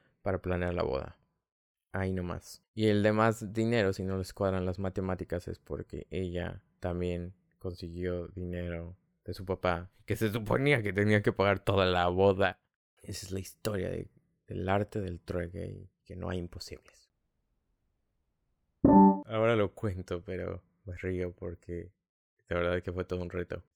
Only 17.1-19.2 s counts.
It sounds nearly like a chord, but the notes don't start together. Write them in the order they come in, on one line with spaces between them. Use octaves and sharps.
C4 D4 G3